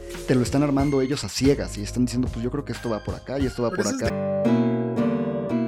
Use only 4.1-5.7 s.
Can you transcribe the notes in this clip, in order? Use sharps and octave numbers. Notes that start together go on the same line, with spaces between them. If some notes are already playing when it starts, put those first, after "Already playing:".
Already playing: G2 D3 G3
B2 A#3 C#4 E4
E2 D3 G3 A#3
B2 A#3 E4